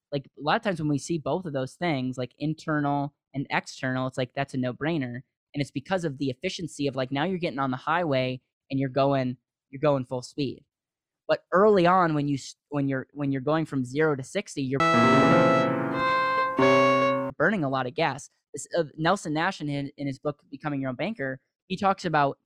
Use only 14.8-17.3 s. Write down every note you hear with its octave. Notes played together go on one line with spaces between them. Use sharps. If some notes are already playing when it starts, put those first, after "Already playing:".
Already playing: E3 E5
A#2
C3
C#3
E3
F3
C5
C3 C#5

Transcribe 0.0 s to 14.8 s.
Like a lot of times when we see both of those things, like internal and external, it's like that's a no brainer. And it's because of the efficiency of like now you're getting on the highway and you're going you're going full speed. But early on, when you when you're when you're going from zero to sixty, you're